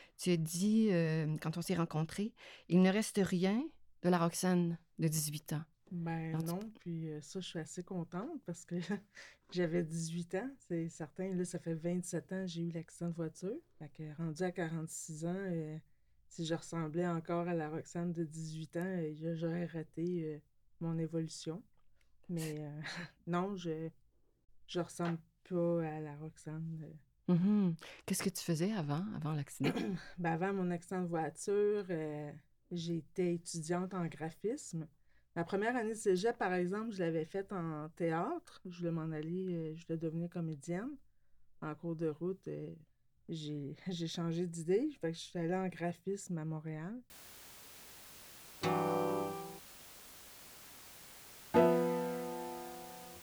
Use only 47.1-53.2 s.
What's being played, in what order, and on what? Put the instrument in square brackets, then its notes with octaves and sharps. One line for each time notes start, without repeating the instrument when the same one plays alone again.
[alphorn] G2 [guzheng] E3 F#3 [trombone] F#4 [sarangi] G4
[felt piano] F3 B3 E5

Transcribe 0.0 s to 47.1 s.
Tu as dit, euh, quand on s'est rencontrés, il ne reste rien de la Roxane de 18 ans. Ben Alors, tu- non, puis euh, ça, je suis assez contente parce que j'avais 18 ans, c'est certain. Là, ça fait 27 ans que j'ai eu l'accident de voiture. Fait que rendu à 46 ans, euh, si je ressemblais encore à la Roxane de 18 ans, euh, j'aurais raté mon évolution. Mais non, je je ressemble pas à la Roxane. Mhm. Qu'est-ce que tu faisais avant, avant l'accident? Ben, avant mon accident de voiture, j'étais étudiante en graphisme. Ma première année de cégep, par exemple, je l'avais faite en théâtre. Je voulais m'en aller, euh, je voulais devenir comédienne. En cours de route, euh, j'ai j'ai changé d'idée. Fait que je suis allée en graphisme à Montréal.